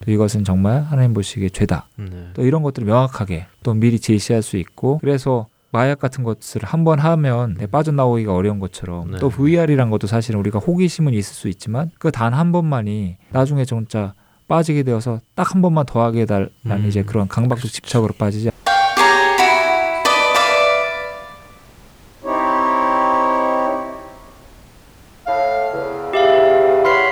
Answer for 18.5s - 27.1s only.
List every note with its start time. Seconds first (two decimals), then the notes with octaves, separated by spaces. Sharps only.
18.66 F5 G5 C#6
18.97 G4 G#4 C#5 A#5
19.38 E4 F#4 B5
20.05 B4 D5 D#5 A5
20.34 B4 D5 E5 F5
22.24 C4 D#4 E4 G4 C#5
25.26 A2 F5
25.73 E2 C#3
26.13 G4 E5 F5
26.85 C#5 F#5 B5 C6 F6 C7